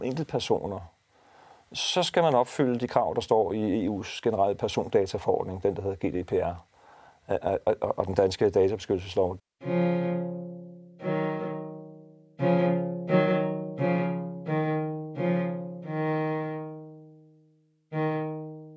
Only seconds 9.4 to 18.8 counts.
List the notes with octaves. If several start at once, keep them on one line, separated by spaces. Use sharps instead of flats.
C#3 F3
D#3 F#3
C#3 F3
D#3 F#3
C#3 F3
D#3
C#3 F3
D#3
D#3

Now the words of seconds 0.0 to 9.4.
enkeltpersoner, så skal man opfylde de krav, der står i EU's generelle persondataforordning, den der hedder GDPR, og, og, og den danske databeskyttelseslov.